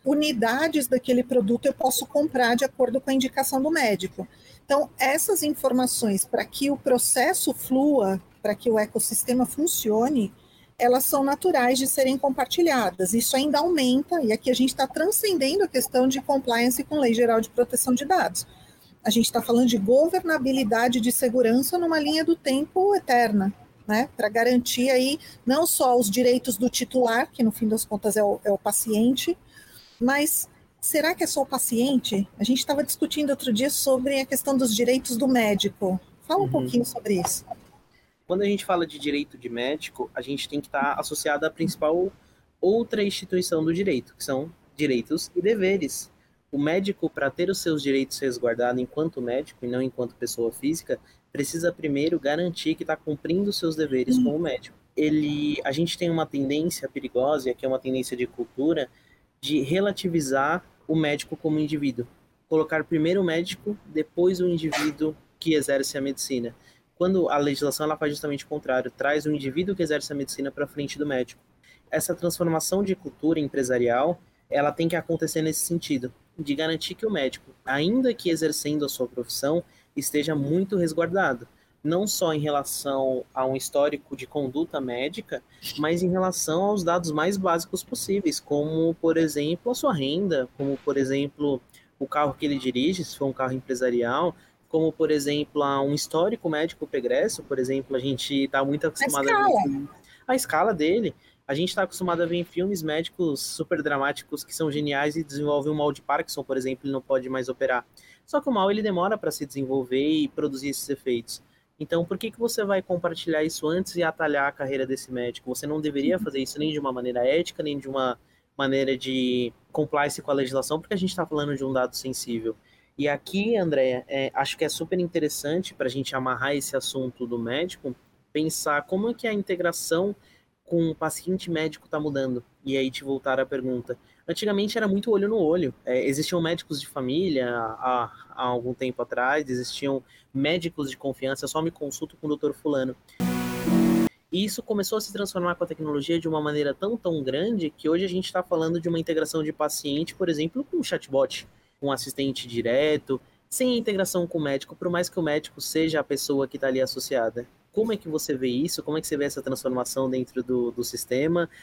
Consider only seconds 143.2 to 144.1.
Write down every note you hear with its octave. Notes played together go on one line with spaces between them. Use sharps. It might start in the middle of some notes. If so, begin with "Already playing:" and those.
Already playing: B2 F#3 B3
D3 F#3 A#3 E4